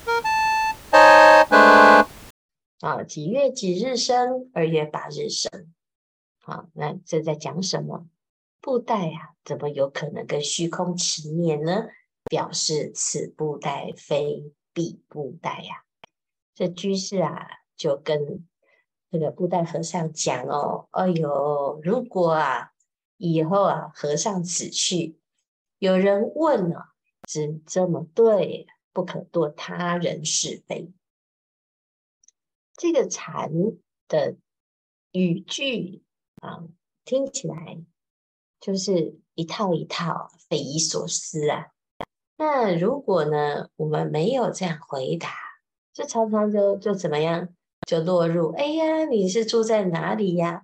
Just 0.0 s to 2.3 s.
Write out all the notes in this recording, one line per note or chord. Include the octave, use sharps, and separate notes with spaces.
A#4
A5
D#4 C5 C#5 D#5 G#5 A5
G#3 A3 D4 B4 C5 G#5